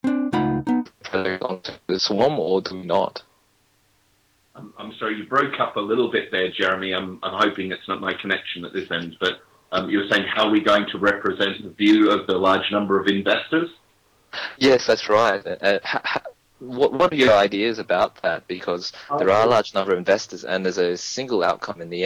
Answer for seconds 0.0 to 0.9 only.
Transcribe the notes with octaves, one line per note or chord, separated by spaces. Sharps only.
C4 D4
C#2 A3 D#4 F4 F#5 B5
B3 D#4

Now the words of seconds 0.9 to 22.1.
project onto the swarm or do we not? I'm, I'm sorry, you broke up a little bit there, Jeremy. I'm, I'm hoping it's not my connection at this end, but um, you were saying how are we going to represent the view of the large number of investors? Yes, that's right. Uh, ha, what, what are your ideas about that? Because there are a large number of investors, and there's a single outcome in the